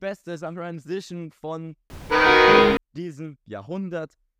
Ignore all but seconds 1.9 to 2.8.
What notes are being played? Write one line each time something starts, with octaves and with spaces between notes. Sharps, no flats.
D#3 A#4 B4
F#4
G#3 C#4